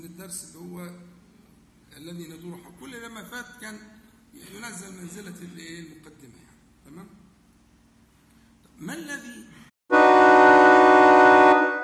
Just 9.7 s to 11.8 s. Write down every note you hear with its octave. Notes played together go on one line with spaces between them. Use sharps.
D4 D#4 F#4 B4